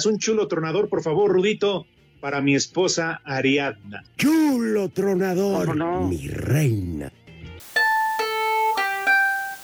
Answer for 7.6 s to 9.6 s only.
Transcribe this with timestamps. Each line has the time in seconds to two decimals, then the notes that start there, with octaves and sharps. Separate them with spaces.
7.76 A5
8.19 A4
8.77 G4
9.07 G5